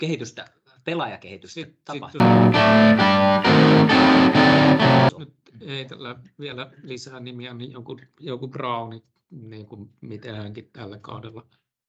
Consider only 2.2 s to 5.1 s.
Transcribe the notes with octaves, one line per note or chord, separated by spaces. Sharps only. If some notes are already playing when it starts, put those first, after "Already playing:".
Already playing: A#2 F#3
A2 A3 D4
G3 D4 G4
D#3 A3 C4 F#4 A#4
F#3 C4 D#4 A4
D3 F#3 C4 D#4 A4
C3 F#3 A3